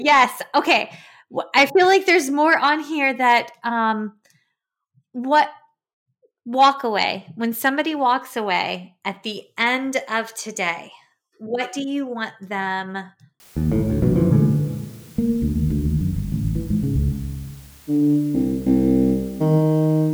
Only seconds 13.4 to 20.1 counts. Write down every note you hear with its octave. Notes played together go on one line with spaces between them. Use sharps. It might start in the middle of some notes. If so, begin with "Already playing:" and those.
D#2
G1 A2
D2 A2
A#1 G2 B2
F#2 D3 E3 F3
A#2 D3 G#3 A3
A#3
D2
D#2
D2
D#2
F#2
G1
A1
E3
G#2
C#3
C#2
D3
C2
C2
D#3